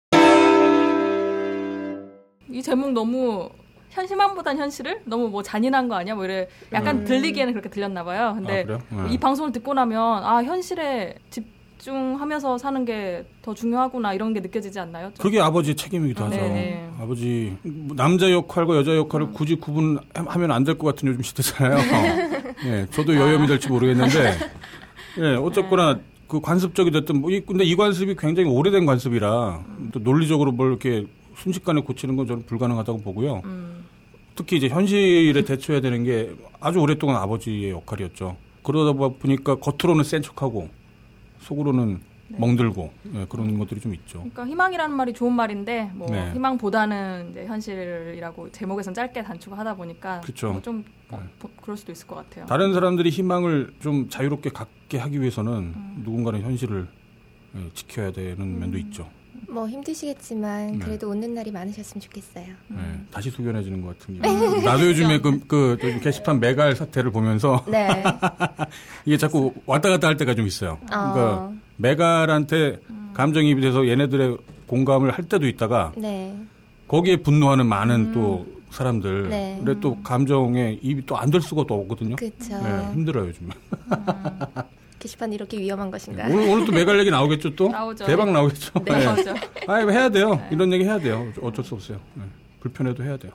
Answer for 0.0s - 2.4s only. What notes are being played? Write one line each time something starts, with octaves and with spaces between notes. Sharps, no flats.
G2 E4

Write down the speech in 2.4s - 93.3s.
이 제목 너무 현실만보단 현실을 너무 뭐 잔인한 거 아니야? 뭐 이래 약간 음. 들리기에는 그렇게 들렸나 봐요. 근데 아? 네. 이 방송을 듣고 나면 아 현실에 집중하면서 사는 게 더 중요하구나 이런 게 느껴지지 않나요? 좀? 그게 아버지의 책임이기도 하죠. 네네. 아버지 뭐 남자 역할과 여자 역할을 굳이 구분하면 안 될 것 같은 요즘 시대잖아요. 예, 저도 여염이 될지 모르겠는데, 예, 어쨌거나 그 관습적이 됐든 뭐 이, 근데 이 관습이 굉장히 오래된 관습이라 또 논리적으로 뭘 이렇게 순식간에 고치는 건 저는 불가능하다고 보고요. 음. 특히 이제 현실에 대처해야 되는 게 아주 오랫동안 아버지의 역할이었죠. 그러다 보니까 겉으로는 센 척하고 속으로는 네. 멍들고 예, 그런 것들이 좀 있죠. 그러니까 희망이라는 말이 좋은 말인데 뭐 네. 희망보다는 이제 현실이라고 제목에선 짧게 단축하다 보니까 그쵸. 뭐좀 어, 네. 보- 그럴 수도 있을 것 같아요. 다른 사람들이 희망을 좀 자유롭게 갖게 하기 위해서는 음. 누군가는 현실을 예, 지켜야 되는 면도 있죠. 뭐 힘드시겠지만 네. 그래도 웃는 날이 많으셨으면 좋겠어요. 음. 예, 다시 소견해지는 것 같은 게. 나도 요즘에 그, 그 요즘 게시판 메갈 사태를 보면서 네. 이게 자꾸 왔다 갔다 할 때가 좀 있어요. 그러니까 어, 메갈한테 감정이입이 돼서 얘네들의 공감을 할 때도 있다가 네. 거기에 분노하는 많은 또 사람들. 네. 그래 또 감정에 입이 또 안 될 수가 또 없거든요. 그렇죠. 네, 힘들어요 요즘에. 게시판 이렇게 위험한 것인가? 오늘 오늘 또 메갈 얘기 나오겠죠 또? 나오죠. 대박 나오겠죠. 네, 맞죠. 아, 이거 해야 돼요. 이런 얘기 해야 돼요. 어쩔 수 없어요. 네. 불편해도 해야 돼요.